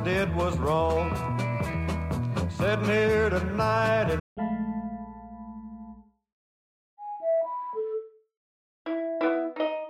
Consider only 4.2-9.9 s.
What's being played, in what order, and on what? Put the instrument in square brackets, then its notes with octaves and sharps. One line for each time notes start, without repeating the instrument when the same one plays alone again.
[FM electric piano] A#1 G#3 A3 F5 A5 B5
[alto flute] G#5
E5
B5
A4
[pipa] E4
B3 E4
D#4 D#5